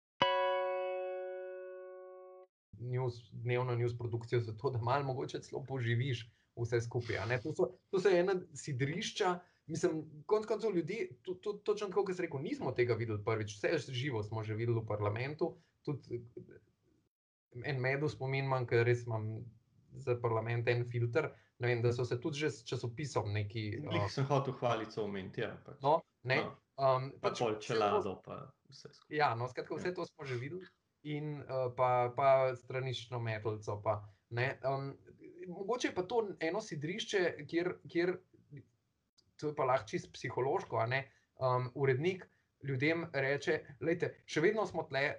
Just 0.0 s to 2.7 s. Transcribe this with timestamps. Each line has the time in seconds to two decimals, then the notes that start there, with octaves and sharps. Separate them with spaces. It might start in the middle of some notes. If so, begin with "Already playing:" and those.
0.22 F#4 C#5 B5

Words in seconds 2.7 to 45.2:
news, dnevno news produkcijo, zato da malo mogoče celo poživiš vse skupaj. To so, to so ena sidrišča. Mislim, konec koncev ljudi, točno tako, kot sem rekel, nismo tega videli prvič, vse živo smo že videli v parlamentu. Tudi en medij spomin, manj, ker res imam za parlament en filter. Vem, da so se tudi že s časopisom neki. Nekaj uh, sem hotel hvaliti, omeniti. Ja, pač. no, ne. No. Um, pa pač, pol čelado, pa vse skupaj. Ja, no, skratka, vse to smo že videli. In uh, pa, pa stranično metlico. Pa, um, mogoče je pa to eno sidrišče, kjer, kjer to je pa lahko čisto psihološko, um, urednik ljudem reče, da še vedno smo tle,